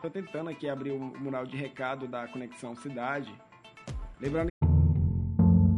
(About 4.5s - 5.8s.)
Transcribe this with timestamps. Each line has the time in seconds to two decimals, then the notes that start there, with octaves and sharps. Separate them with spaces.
4.62 E2 A#2 D3
4.95 F1
5.39 C#2 F#2 F3 A3